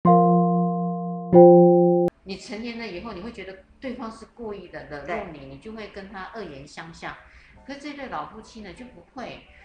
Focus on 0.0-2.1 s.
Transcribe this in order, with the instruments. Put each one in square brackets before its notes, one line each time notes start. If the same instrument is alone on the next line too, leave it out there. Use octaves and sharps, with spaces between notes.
[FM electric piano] F3 [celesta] A#4 F5 C6
[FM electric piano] F3 [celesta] F4 C5 G5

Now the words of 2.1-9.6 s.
你成年了以后，你会觉得对方是故意的冷落你，你就会跟他恶言相向。可是这对老夫妻呢就不会，